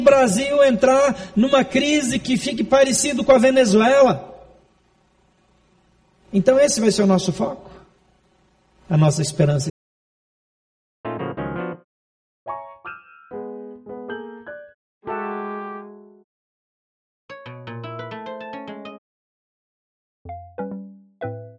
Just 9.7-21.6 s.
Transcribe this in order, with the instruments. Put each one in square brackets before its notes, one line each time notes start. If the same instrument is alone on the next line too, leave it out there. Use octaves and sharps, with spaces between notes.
[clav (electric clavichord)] A#2 A3 C#4 D#4 F4
A2 C#3 F3 A#3 F#4
C#2 D#3 F3 F#3 C#4
F3 B3 D4 F#4
[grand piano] C#5 E5 G#5 A#5 C#6
D6 E6 F6 G6 D#7 E7
G#3 B3
G#3 B3
A#3 G#4 A4 G6 F#7
D5 F#6 G#6
[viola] G#3 [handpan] F#4 E5 F#5 [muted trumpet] G4 [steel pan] A4
[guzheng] C#5
B2
A#2
E4
B4
A3
C5
A5
C#4
G#3
D#5
[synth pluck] F2 F5
G3 C#4 B4
G3
A2 C4 B4 E5